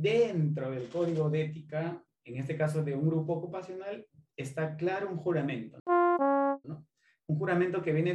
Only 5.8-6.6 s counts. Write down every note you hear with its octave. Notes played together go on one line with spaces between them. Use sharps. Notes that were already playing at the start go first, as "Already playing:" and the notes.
F4
C#4